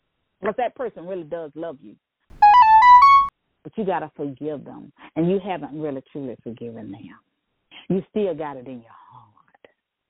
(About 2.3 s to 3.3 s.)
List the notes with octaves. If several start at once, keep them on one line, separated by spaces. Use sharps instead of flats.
G#5
B5
A5
B5
C#6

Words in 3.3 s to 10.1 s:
But you got to forgive them. And you haven't really truly forgiven them you still got it in your heart.